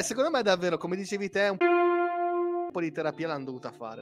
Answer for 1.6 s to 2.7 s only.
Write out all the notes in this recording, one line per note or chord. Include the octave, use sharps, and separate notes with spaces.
F4